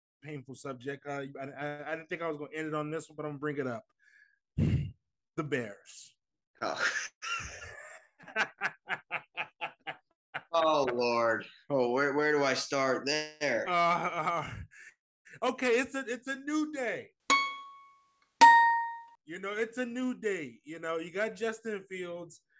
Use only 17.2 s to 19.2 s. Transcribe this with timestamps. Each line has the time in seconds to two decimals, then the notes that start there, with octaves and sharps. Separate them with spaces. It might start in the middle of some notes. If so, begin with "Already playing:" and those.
17.30 C#6
18.41 A#5